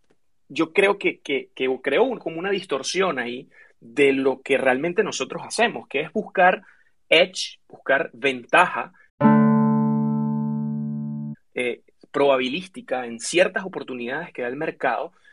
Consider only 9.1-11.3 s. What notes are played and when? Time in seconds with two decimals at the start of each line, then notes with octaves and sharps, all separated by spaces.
9.20 D3 A3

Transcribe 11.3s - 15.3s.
eh, probabilística en ciertas oportunidades que da el mercado